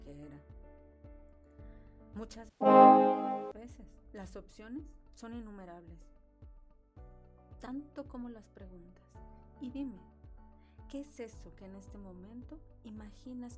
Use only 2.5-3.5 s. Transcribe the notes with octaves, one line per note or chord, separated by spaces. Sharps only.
D#3 G#3 C4